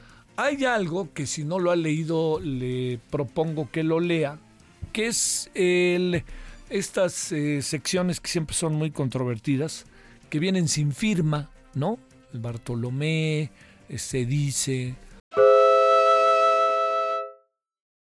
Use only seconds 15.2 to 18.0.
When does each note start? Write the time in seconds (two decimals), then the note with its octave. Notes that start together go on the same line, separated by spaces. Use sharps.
15.37 G#4 C5 E5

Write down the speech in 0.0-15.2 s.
Hay algo que si no lo ha leído le propongo que lo lea, que es estas secciones que siempre son muy controvertidas, que vienen sin firma, ¿no? El Bartolomé, se dice,